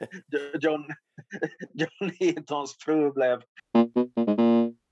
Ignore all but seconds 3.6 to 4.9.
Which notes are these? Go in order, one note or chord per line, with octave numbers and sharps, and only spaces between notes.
A#2
B2
A#2
G#2
A#2